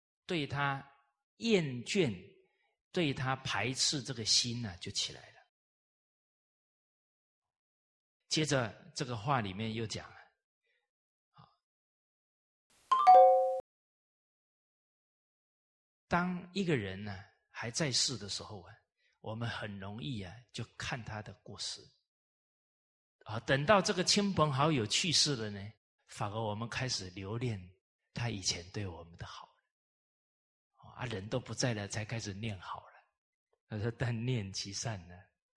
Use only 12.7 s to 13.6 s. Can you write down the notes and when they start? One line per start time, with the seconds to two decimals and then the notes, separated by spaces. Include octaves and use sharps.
12.92 C6
12.99 D6
13.07 F#5
13.15 C5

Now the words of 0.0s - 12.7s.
对他厌倦，对他排斥，这个心呢就起来了。接着，这个话里面又讲了。